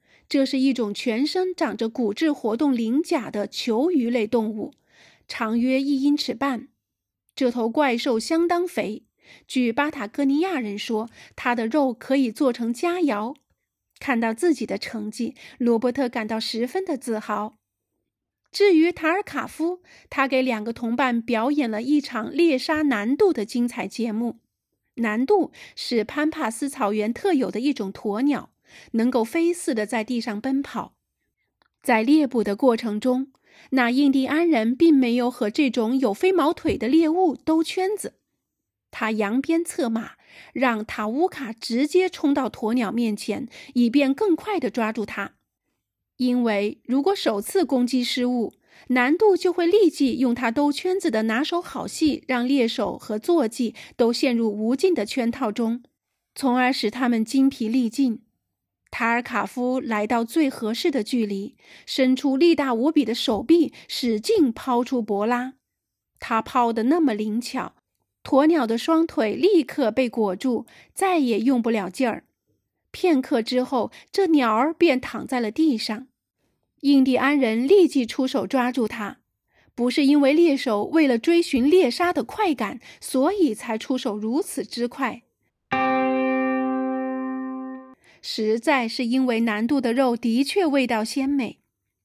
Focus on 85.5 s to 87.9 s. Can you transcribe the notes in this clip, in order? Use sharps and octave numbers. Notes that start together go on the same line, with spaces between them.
C4 G4